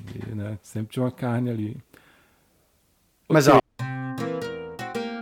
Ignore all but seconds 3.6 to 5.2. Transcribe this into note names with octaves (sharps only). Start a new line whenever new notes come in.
C3
E3 A#3
E2 A#4
C4 F#4
A#3 G4 A#4